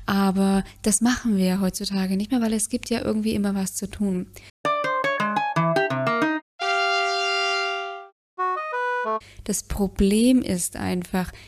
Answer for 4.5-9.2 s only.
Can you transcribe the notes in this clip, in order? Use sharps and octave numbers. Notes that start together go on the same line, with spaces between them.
D5
C5
C#5
G#3
G#5
E3
G4
C3
A#3
D#4
G4 F5
F#4
D#5
B4
A3